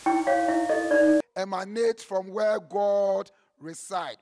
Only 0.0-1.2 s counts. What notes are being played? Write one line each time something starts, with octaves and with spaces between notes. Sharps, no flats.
E4 G5
C#5 F5
E4 E5
A4 D#5
D#4 D5